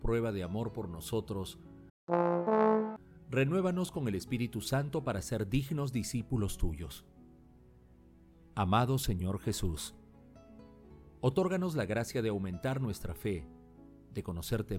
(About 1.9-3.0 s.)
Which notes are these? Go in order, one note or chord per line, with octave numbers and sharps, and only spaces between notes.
F3
A3